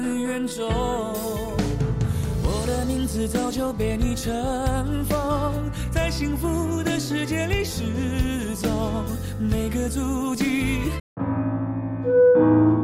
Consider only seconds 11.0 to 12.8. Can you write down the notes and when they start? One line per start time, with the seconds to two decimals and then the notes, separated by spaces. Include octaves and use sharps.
11.17 A1 F2
12.04 B4
12.35 E2 A2 D#4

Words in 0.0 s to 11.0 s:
渊中。我的名字早就被你尘封，在幸福的世界里失踪，每个足迹